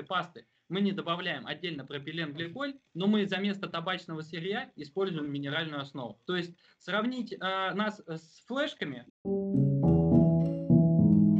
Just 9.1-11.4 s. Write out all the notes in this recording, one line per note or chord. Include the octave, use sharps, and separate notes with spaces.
G3
C#3
E2
E3
C#4
E3
G#2